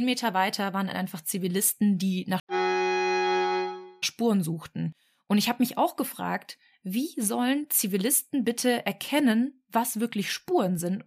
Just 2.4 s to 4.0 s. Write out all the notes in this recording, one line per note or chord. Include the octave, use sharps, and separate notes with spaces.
F#3 G#5